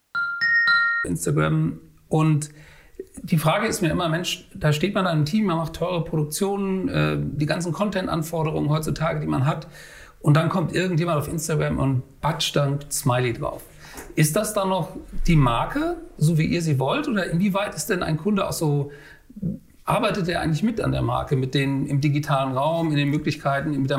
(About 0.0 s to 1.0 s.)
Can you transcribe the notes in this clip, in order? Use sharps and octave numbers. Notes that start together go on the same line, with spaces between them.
F6
A#6
F6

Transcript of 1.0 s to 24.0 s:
Instagram und die Frage ist mir immer, Mensch, da steht man in einem Team, man macht teure Produktionen, äh, die ganzen Content-Anforderungen heutzutage, die man hat. Und dann kommt irgendjemand auf Instagram und batscht dann Smiley drauf. Ist das dann noch die Marke, so wie ihr sie wollt? Oder inwieweit ist denn ein Kunde auch so, arbeitet er eigentlich mit an der Marke, mit den im digitalen Raum, in den Möglichkeiten, mit der